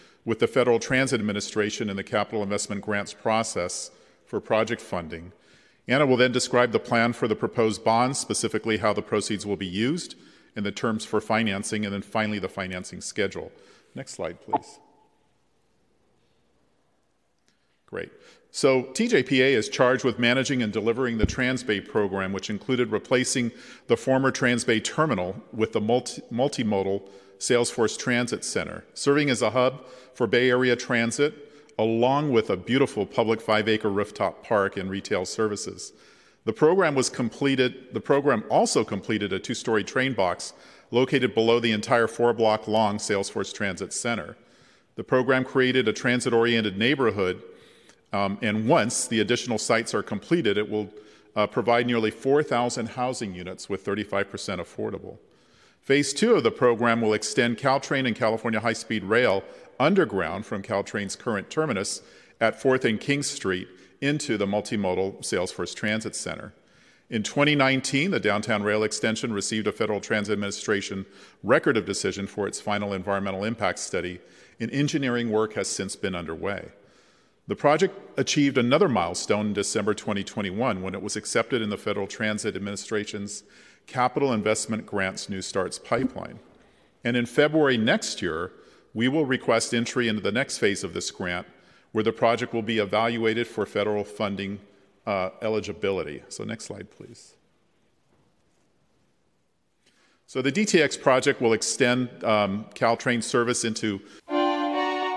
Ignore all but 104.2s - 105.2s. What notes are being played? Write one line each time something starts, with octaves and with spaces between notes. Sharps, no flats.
D4 F4 D5 G5
F#4 D5 A#5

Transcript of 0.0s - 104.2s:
with the Federal Transit Administration in the capital investment grants process for project funding. Anna will then describe the plan for the proposed bonds, specifically how the proceeds will be used, and the terms for financing, and then finally the financing schedule. Next slide, please. Great. So, TJPA is charged with managing and delivering the Transbay program, which included replacing the former Transbay terminal with the multi- multimodal Salesforce Transit Center, serving as a hub for Bay Area transit, along with a beautiful public five acre rooftop park and retail services. The program was completed, the program also completed a two story train box located below the entire four block long Salesforce Transit Center. The program created a transit oriented neighborhood um, and once the additional sites are completed, it will uh, provide nearly 4,000 housing units with 35% affordable. Phase two of the program will extend Caltrain and California High Speed Rail underground from Caltrain's current terminus at 4th and King Street into the multimodal Salesforce Transit Center. In 2019, the downtown rail extension received a Federal Transit Administration record of decision for its final environmental impact study, and engineering work has since been underway. The project achieved another milestone in December 2021 when it was accepted in the Federal Transit Administration's Capital Investment Grants New Starts pipeline. And in February next year, we will request entry into the next phase of this grant, where the project will be evaluated for federal funding uh, eligibility. So, next slide, please. So, the DTX project will extend um, Caltrain service into